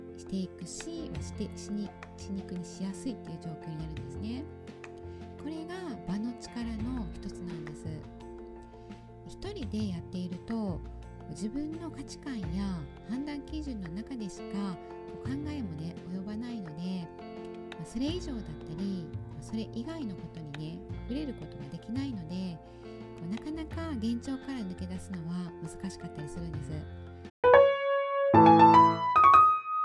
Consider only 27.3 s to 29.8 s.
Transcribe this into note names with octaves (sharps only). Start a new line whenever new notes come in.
B4
C#5
A2 E3 A5
G#5
A5
B5
D#6
C#6
D#6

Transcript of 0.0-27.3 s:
していくしして血に血肉にしやすいっていう状況になるんですね。これが場の力の一つなんです。一人でやっていると自分の価値観や判断基準の中でしか考えもね及ばないのでそれ以上だったりそれ以外のことにね触れることができないのでなかなか現状から抜け出すのは難しかったりするんです。